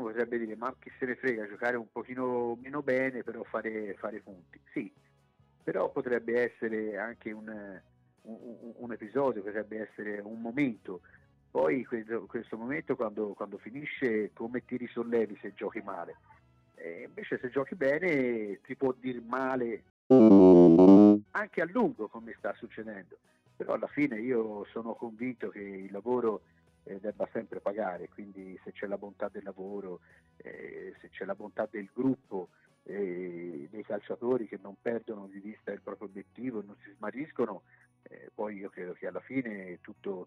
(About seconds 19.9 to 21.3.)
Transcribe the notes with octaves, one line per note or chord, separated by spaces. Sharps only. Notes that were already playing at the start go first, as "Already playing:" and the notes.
C3
A2
G2
F#2
F2
E2
F#2
G2
G#2